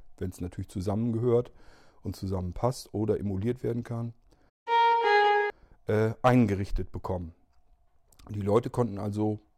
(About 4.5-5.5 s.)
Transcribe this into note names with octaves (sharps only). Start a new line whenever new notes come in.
A#4
G#4